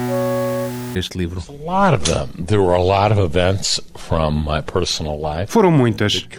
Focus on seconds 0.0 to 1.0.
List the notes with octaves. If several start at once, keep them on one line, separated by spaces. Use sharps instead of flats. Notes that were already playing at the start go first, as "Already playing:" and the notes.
Already playing: B2
C#5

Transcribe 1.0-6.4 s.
este livro? Foram muitas.